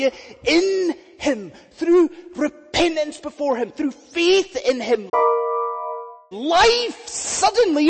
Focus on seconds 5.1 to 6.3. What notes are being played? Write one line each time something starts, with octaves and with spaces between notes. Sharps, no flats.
A#4 D#5 F5 B5 D6